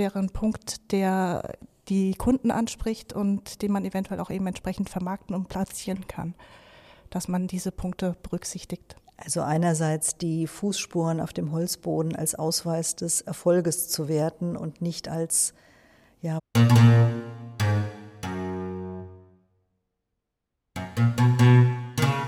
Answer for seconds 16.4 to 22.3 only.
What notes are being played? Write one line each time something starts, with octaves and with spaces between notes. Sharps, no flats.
A#2
B2
A#2
G#2
F#2
F#2
A#2
B2
B2
D#3
C#3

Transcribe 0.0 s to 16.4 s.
wäre ein Punkt, der die Kunden anspricht und den man eventuell auch eben entsprechend vermarkten und platzieren kann, dass man diese Punkte berücksichtigt. Also einerseits die Fußspuren auf dem Holzboden als Ausweis des Erfolges zu werten und nicht als ja,